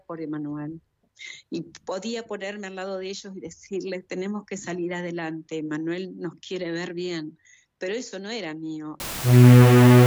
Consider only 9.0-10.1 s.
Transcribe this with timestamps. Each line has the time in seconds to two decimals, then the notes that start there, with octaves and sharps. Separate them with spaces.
9.22 B2